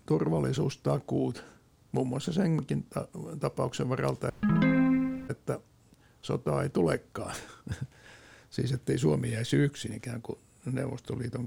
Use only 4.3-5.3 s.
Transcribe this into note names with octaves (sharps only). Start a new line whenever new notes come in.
G#3
E3
G#3
C4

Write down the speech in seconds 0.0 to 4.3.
turvallisuustakuut, muun muassa senkin tapauksen varalta,